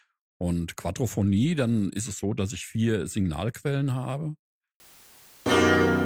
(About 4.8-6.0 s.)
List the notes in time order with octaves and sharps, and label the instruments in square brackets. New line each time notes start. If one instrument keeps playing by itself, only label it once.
[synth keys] F#2 B2 D#3 [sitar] A#3 B3 G4